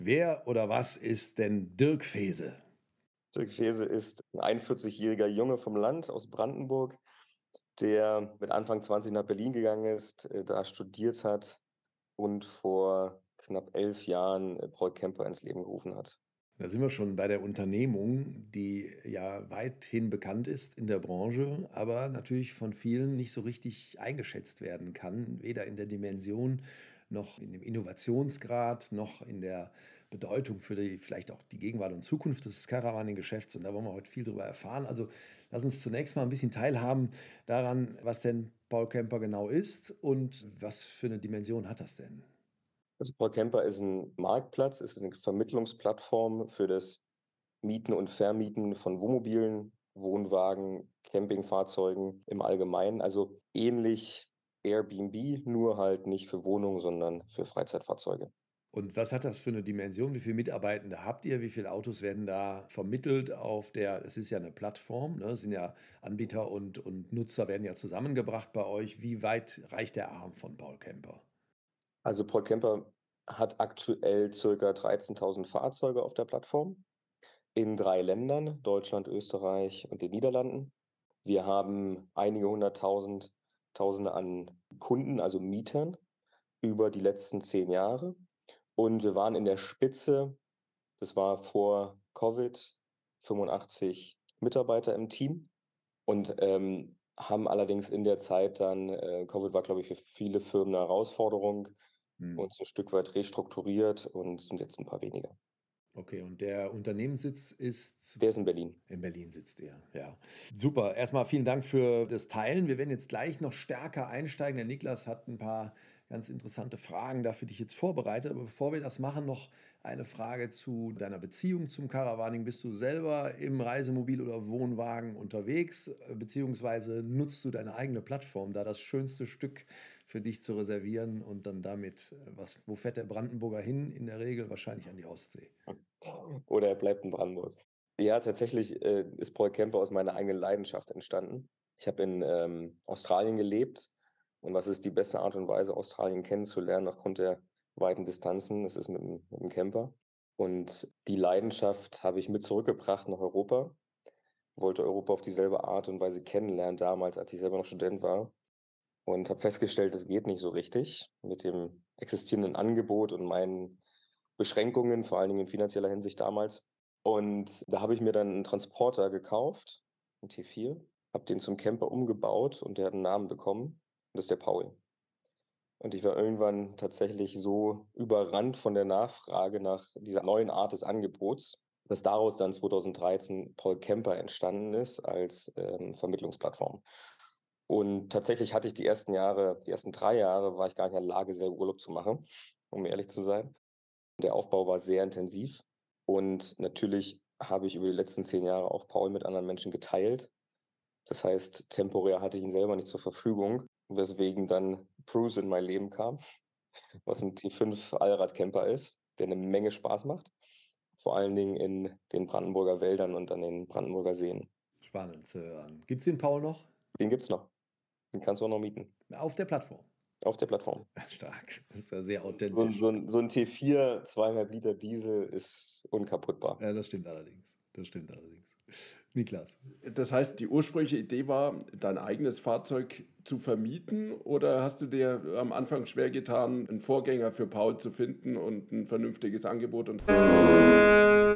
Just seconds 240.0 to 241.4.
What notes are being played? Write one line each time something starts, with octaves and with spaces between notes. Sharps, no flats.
G2 G#3
F2
E2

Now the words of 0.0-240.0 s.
Wer oder was ist denn Dirk Fese? Dirk Fese ist ein 41-jähriger Junge vom Land aus Brandenburg, der mit Anfang 20 nach Berlin gegangen ist, äh, da studiert hat und vor knapp elf Jahren äh, Paul Kemper ins Leben gerufen hat. Da sind wir schon bei der Unternehmung, die ja weithin bekannt ist in der Branche, aber natürlich von vielen nicht so richtig eingeschätzt werden kann, weder in der Dimension noch in dem Innovationsgrad, noch in der Bedeutung für die, vielleicht auch die Gegenwart und Zukunft des Caravaning-Geschäfts. Und da wollen wir heute viel darüber erfahren. Also lass uns zunächst mal ein bisschen teilhaben daran, was denn Paul Camper genau ist und was für eine Dimension hat das denn? Also Paul Camper ist ein Marktplatz, ist eine Vermittlungsplattform für das Mieten und Vermieten von Wohnmobilen, Wohnwagen, Campingfahrzeugen im Allgemeinen. Also ähnlich Airbnb, nur halt nicht für Wohnungen, sondern für Freizeitfahrzeuge. Und was hat das für eine Dimension? Wie viele Mitarbeitende habt ihr? Wie viele Autos werden da vermittelt auf der, es ist ja eine Plattform, ne? es sind ja Anbieter und, und Nutzer werden ja zusammengebracht bei euch. Wie weit reicht der Arm von Paul Camper? Also Paul Kemper hat aktuell ca. 13.000 Fahrzeuge auf der Plattform in drei Ländern, Deutschland, Österreich und den Niederlanden. Wir haben einige hunderttausend, Tausende an Kunden, also Mietern, über die letzten zehn Jahre. Und wir waren in der Spitze, das war vor Covid, 85 Mitarbeiter im Team und ähm, haben allerdings in der Zeit dann, äh, Covid war, glaube ich, für viele Firmen eine Herausforderung, hm. uns ein Stück weit restrukturiert und sind jetzt ein paar weniger. Okay, und der Unternehmenssitz ist. Der ist in Berlin. In Berlin sitzt er, ja. Super. Erstmal vielen Dank für das Teilen. Wir werden jetzt gleich noch stärker einsteigen. Der Niklas hat ein paar ganz interessante Fragen da für dich jetzt vorbereitet. Aber bevor wir das machen, noch eine Frage zu deiner Beziehung zum Caravaning. Bist du selber im Reisemobil oder Wohnwagen unterwegs, beziehungsweise nutzt du deine eigene Plattform, da das schönste Stück für dich zu reservieren und dann damit, was, wo fährt der Brandenburger hin? In der Regel wahrscheinlich an die Ostsee. Oder er bleibt in Brandenburg. Ja, tatsächlich äh, ist Paul Camper aus meiner eigenen Leidenschaft entstanden. Ich habe in ähm, Australien gelebt und was ist die beste Art und Weise, Australien kennenzulernen aufgrund der weiten Distanzen? Das ist mit, dem Camper. Und die Leidenschaft habe ich mit zurückgebracht nach Europa. Wollte Europa auf dieselbe Art und Weise kennenlernen damals, als ich selber noch Student war. Und habe festgestellt, das geht nicht so richtig mit dem existierenden Angebot und meinen Beschränkungen, vor allen Dingen in finanzieller Hinsicht damals. Und da habe ich mir dann einen Transporter gekauft, einen T4, habe den zum Camper umgebaut und der hat einen Namen bekommen das ist der Paul. Und ich war irgendwann tatsächlich so überrannt von der Nachfrage nach dieser neuen Art des Angebots, dass daraus dann 2013 Paul Kemper entstanden ist als ähm, Vermittlungsplattform. Und tatsächlich hatte ich die ersten Jahre, die ersten drei Jahre, war ich gar nicht in der Lage, selber Urlaub zu machen, um ehrlich zu sein. Der Aufbau war sehr intensiv. Und natürlich habe ich über die letzten zehn Jahre auch Paul mit anderen Menschen geteilt. Das heißt, temporär hatte ich ihn selber nicht zur Verfügung, weswegen dann Bruce in mein Leben kam, was ein T5 Allradcamper ist, der eine Menge Spaß macht. Vor allen Dingen in den Brandenburger Wäldern und an den Brandenburger Seen. Spannend zu hören. Gibt es den Paul noch? Den gibt es noch. Den kannst du auch noch mieten. Auf der Plattform. Auf der Plattform. Stark. Das ist ja sehr authentisch. So, so, so ein T4, zweieinhalb Liter Diesel ist unkaputtbar. Ja, das stimmt allerdings. Das stimmt allerdings. Niklas. Das heißt, die ursprüngliche Idee war, dein eigenes Fahrzeug zu vermieten oder hast du dir am Anfang schwer getan, einen Vorgänger für Paul zu finden und ein vernünftiges Angebot und